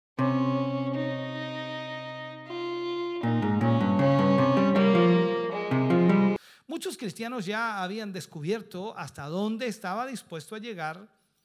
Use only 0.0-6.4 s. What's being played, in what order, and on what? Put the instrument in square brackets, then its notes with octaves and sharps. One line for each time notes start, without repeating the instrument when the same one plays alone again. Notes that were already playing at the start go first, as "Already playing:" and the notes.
[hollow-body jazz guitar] C3 [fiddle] C#4
[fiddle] D#4
F4
[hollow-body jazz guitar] A#2 [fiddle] D#4
[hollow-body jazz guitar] G#2
[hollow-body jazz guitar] A#2 [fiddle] C#4
[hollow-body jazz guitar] G2
[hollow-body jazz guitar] C#3 [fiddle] C#4
[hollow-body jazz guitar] G2
C3
G3
[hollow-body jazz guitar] G3 [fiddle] A#3
[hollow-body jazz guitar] F3
[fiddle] G#3
[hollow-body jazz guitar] C3
F3
G3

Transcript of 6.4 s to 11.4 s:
Muchos cristianos ya habían descubierto hasta dónde estaba dispuesto a llegar